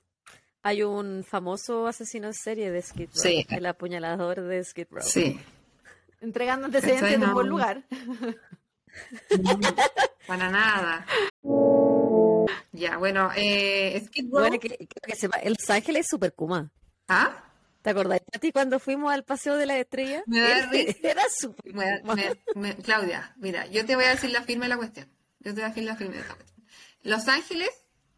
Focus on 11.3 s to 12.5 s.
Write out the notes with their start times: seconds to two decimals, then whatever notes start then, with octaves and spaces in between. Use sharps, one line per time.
11.44 C2 A#2 A3 C#4
12.10 A2 F3 A3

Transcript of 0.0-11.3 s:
Hay un famoso asesino en serie de Skid Row, el apuñalador de Skid Row. Sí. Entregando antecedentes en un buen lugar. para nada.